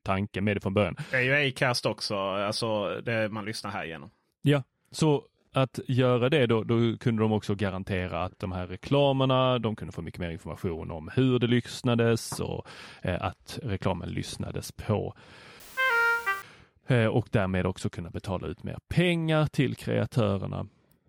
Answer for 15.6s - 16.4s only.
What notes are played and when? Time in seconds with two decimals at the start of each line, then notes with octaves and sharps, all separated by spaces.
15.78 C5
15.90 A#4
16.27 G4